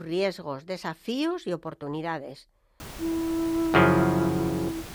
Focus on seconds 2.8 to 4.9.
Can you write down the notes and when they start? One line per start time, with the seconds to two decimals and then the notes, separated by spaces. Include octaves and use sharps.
2.99 E4
3.74 F#2 C#3 F3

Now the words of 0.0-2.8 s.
riesgos, desafíos y oportunidades